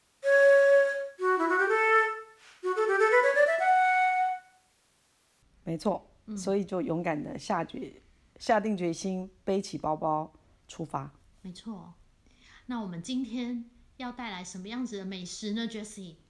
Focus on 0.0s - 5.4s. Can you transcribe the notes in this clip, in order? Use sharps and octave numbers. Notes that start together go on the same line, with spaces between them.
C#5
F#4
E4
F#4
G4
A4
F#4
A4
G4
A4
B4
C#5
D5
E5
F#5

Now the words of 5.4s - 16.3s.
没错，所以就勇敢的下决下定决心，背起包包出发。没错，那我们今天 要带来什么样子的美食呢，Jessie？